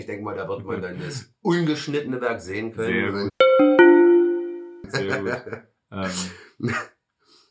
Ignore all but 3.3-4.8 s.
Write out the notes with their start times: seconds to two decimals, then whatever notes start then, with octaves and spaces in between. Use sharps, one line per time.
3.40 C5
3.59 D4
3.79 F4